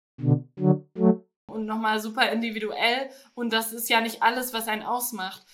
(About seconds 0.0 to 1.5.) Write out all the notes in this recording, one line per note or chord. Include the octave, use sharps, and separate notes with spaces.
B2 D3
D3 F#3
F#3 A3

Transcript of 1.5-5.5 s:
und nochmal super individuell und das ist ja nicht alles, was einen ausmacht.